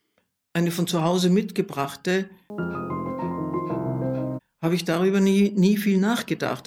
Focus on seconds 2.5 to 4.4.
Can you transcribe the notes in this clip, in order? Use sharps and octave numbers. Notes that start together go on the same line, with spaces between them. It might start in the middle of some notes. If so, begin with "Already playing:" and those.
Already playing: G#3
F2 F6
F1 D#6
F1 C6
C4 C6
F2 A#5
C6
D#3
F3 C6
C2
C3
C4
D#4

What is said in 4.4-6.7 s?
habe ich darüber nie, nie viel nachgedacht.